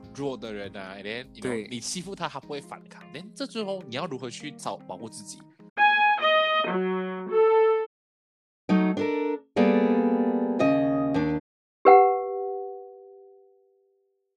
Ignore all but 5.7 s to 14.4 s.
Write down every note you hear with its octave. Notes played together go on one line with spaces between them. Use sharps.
G#5
D#5
F#3
A4
F#3 A3 D#4
D4 A4 A#4
G3 A#3 B3 G#4 A4 D5
D#2 C#3 D#5
D#2 D4
G4 B4 F#5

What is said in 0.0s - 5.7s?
弱的人啊 know, 对。你欺负他，他不会反抗。连这之后你要如何去找保护自己？